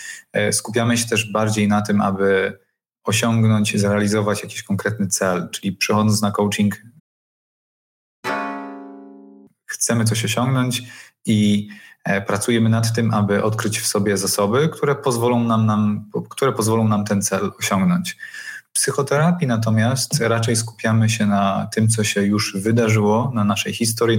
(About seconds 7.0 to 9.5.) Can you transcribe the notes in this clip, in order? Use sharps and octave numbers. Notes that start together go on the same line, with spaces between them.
G#3 A#3 C#4 G4 A4 B4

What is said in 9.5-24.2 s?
chcemy coś osiągnąć i pracujemy nad tym, aby odkryć w sobie zasoby, które pozwolą nam, nam, które pozwolą nam ten cel osiągnąć. W psychoterapii natomiast raczej skupiamy się na tym, co się już wydarzyło, na naszej historii,